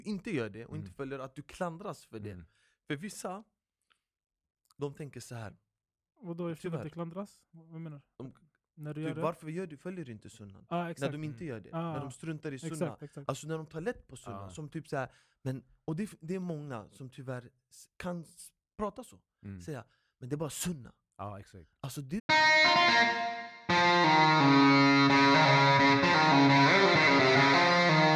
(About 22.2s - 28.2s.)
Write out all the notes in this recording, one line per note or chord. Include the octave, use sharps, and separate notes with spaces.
D#4
F4
F4
A#3
F3
D#3
C#3
C#3
D#3
C#3
C#3
F3
D#3
C#3
C#3
G3
F3
D#3
C#3
C3
C#3
F3
D#3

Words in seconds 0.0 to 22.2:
inte gör det och inte Mm. följer att du klandras för det. Mm. För vissa, de tänker så här. Vadå, jag Tyvärr. inte klandras? Vad menar du? När du du, gör det? varför gör du, följer du inte sunnan? Ah, När de inte gör det, Ah. när de struntar i sunna. Exakt, exakt. Alltså när de tar lätt på sunna, som typ så här, men, och det, det är många som tyvärr kan prata så, Mm. säga men det är bara sunna. Ja, exakt. Alltså det